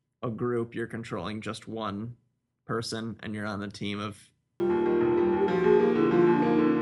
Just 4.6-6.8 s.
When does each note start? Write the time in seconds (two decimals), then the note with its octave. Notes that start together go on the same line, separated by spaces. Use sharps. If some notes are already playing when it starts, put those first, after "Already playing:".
Already playing: F1 D#3 G3 F4
4.70 D#2
4.86 D#3
5.01 F1
5.17 G3
5.32 D#2
5.38 G4
5.48 F3 F#4
5.64 D#2 G#4
5.80 A#3 G4
5.95 D3 E4
6.11 F3 F4
6.27 D#2
6.35 D4
6.42 A#3 D#4
6.59 D3
6.65 C#4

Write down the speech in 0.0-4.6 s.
a group, you're controlling just one person and you're on the team of